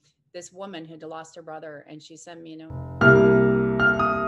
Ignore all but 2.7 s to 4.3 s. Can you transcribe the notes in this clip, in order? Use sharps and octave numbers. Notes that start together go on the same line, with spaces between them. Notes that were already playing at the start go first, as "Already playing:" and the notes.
Already playing: F1
C2 C3 G3 A#3 F6
F6
D#6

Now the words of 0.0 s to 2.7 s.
this woman who'd lost her brother, and she sent me a note.